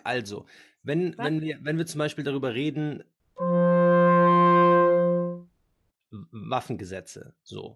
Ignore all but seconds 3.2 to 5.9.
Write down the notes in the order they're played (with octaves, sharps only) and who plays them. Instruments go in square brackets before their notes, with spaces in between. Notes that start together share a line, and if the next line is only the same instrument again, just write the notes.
[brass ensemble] F3 C5